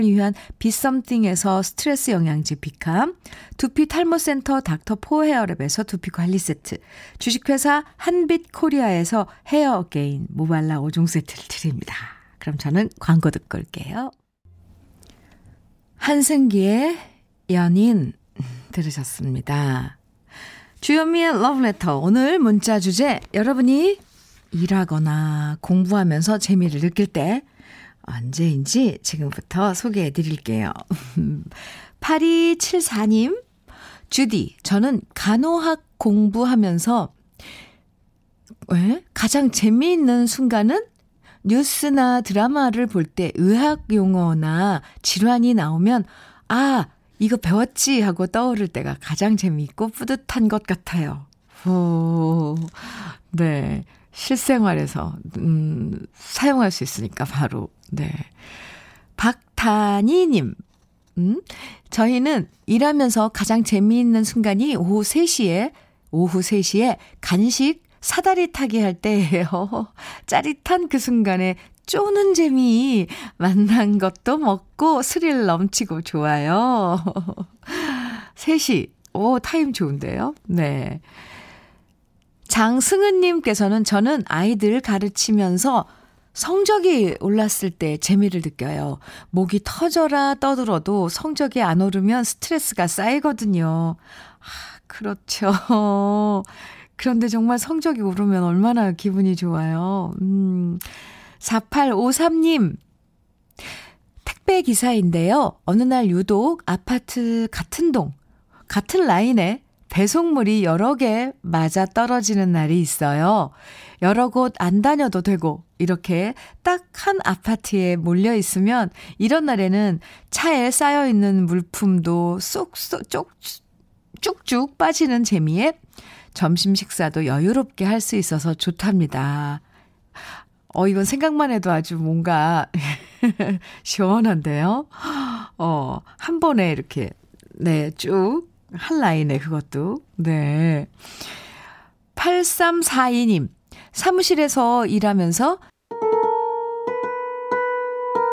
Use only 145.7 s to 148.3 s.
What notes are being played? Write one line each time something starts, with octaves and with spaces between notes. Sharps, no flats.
A#4
A4
A#4
A#4
B4
B4
B4
A#4